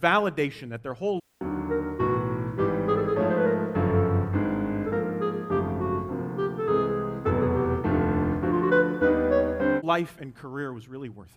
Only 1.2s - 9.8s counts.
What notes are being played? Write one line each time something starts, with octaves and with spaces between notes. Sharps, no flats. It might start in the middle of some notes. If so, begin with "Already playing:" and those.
D#2 D3 F#3
A#4
B1 A2 E3 F#4
G#1 G#2 E3 G3 G4
G#4
A4
G#4
G#2 F3 A3 C#5
C5
B4
A#4
G1 F#2 C#3 F3 A4
G#1 G2 D#3 G#3
A4
G#2 F3 A#3 A#4
G#4
G#1 F#2 C#3 F3 A3 G4
F#4
D2 C3 F3 A#3
G4
A4
C2 C3 E3 G#3 G#4
F1 E2 B2 F#3 B3 A4
G#4
G4
F1 D#2 D3 F3 A3
D2 D3 F3 F#4
F4
F#4
B4
D#2 D#3 G3 B3 D#4 B4
C#5
D3 G3 C4 C5